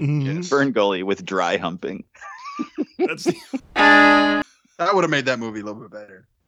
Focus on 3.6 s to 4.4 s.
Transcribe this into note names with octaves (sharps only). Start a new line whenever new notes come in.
G#3 D4